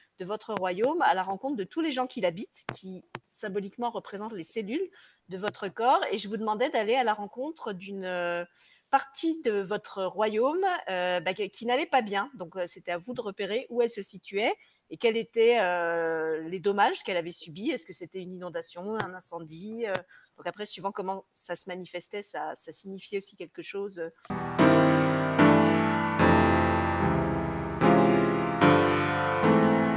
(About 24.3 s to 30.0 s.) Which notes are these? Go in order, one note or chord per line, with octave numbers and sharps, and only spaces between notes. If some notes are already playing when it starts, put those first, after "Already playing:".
Already playing: E2 B2 G3 B3
G2 D#3 G3 C4 E4
G2 E3 A3 D4
F2 C3 E3 A3 D4
C#2 C3 E3 G3
C3 E3 G#3 C#4 F4
G2 D3 F3
G#2 E3 A3 C4